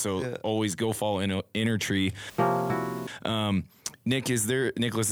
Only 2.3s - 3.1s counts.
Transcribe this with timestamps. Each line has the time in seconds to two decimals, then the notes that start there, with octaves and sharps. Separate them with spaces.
2.38 C3 F3 A#3 C#4
2.70 E4 F#4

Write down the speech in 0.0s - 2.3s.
So always go follow Inner, Inner Tree.